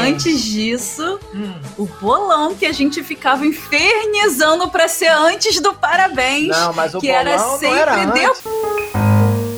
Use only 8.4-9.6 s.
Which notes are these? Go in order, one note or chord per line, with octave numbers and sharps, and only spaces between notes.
A4
G#4
D#7
G#1
A#3